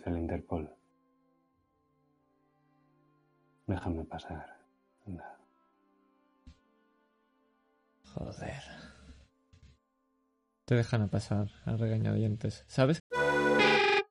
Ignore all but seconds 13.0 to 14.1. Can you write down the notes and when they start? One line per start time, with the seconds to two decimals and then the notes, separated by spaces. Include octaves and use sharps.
13.13 D2 B4
13.60 G4 G#4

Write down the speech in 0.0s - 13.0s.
el Interpol. Déjame pasar. Anda. Joder. Te dejan a pasar, a regañadientes. Sabes